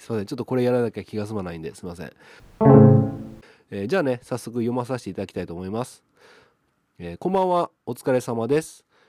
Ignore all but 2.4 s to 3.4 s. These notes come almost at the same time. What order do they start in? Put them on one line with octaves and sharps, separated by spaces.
A3 C#3 C4 A2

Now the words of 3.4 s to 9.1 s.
えー、じゃあね、早速読まさせていただきたいと思います。えー、こんばんは。お疲れ様です。